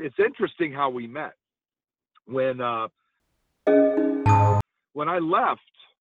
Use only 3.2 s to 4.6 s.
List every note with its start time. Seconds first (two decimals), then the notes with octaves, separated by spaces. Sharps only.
3.67 C#4 G#4 D#5
3.97 D#4
4.26 G#2 A5 D#6